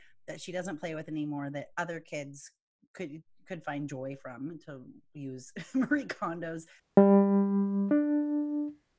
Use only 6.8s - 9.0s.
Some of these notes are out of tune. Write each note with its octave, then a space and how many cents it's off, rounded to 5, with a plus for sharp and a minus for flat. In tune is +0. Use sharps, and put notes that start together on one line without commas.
G3 +20
D4 +10